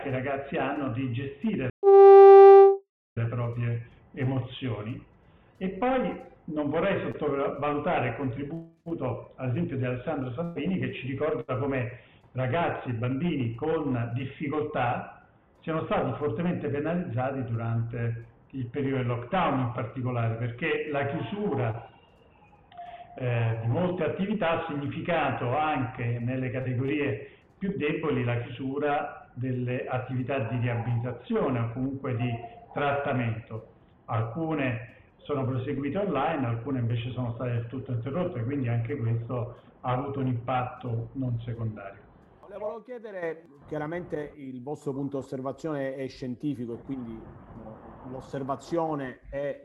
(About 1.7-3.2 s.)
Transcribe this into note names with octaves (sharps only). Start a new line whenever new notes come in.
G4